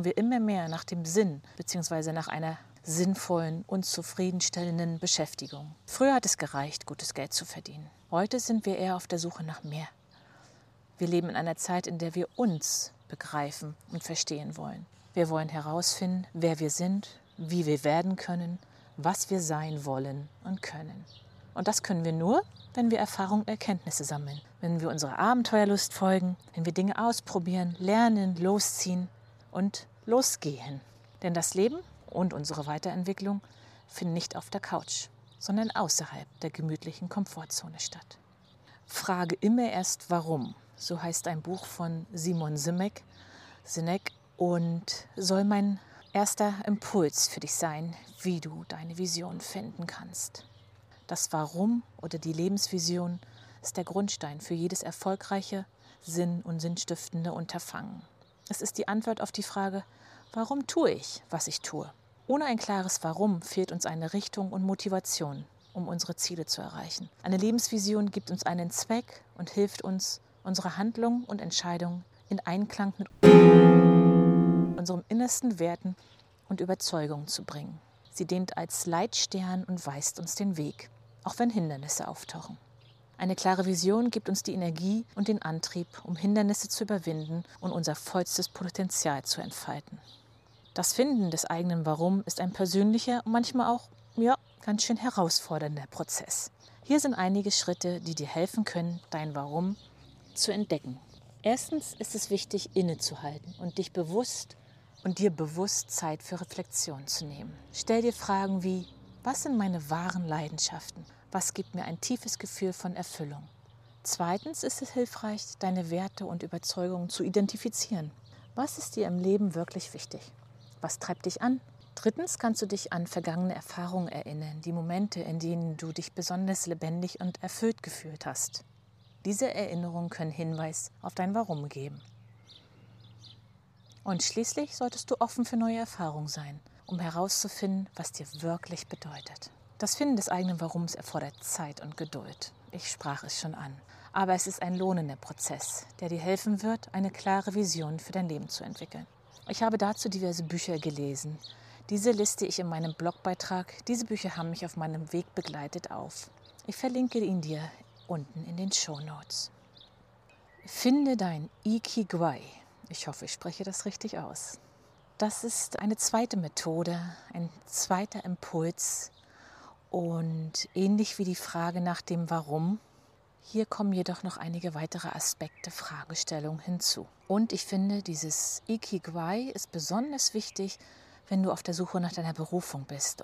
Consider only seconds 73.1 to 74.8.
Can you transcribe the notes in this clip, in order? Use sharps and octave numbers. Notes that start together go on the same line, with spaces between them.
E3 F3 B3 C4 F4 G#4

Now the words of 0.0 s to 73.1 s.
wir immer mehr nach dem Sinn bzw. nach einer sinnvollen und zufriedenstellenden Beschäftigung. Früher hat es gereicht, gutes Geld zu verdienen. Heute sind wir eher auf der Suche nach mehr. Wir leben in einer Zeit, in der wir uns begreifen und verstehen wollen. Wir wollen herausfinden, wer wir sind, wie wir werden können, was wir sein wollen und können. Und das können wir nur, wenn wir Erfahrung und Erkenntnisse sammeln, wenn wir unserer Abenteuerlust folgen, wenn wir Dinge ausprobieren, lernen, losziehen und losgehen. Denn das Leben und unsere Weiterentwicklung finden nicht auf der Couch, sondern außerhalb der gemütlichen Komfortzone statt. Frage immer erst warum. So heißt ein Buch von Simon Simek, Sinek und soll mein erster Impuls für dich sein, wie du deine Vision finden kannst. Das Warum oder die Lebensvision ist der Grundstein für jedes erfolgreiche, sinn- und sinnstiftende Unterfangen. Es ist die Antwort auf die Frage, warum tue ich, was ich tue? Ohne ein klares Warum fehlt uns eine Richtung und Motivation, um unsere Ziele zu erreichen. Eine Lebensvision gibt uns einen Zweck und hilft uns, unsere Handlungen und Entscheidungen in Einklang mit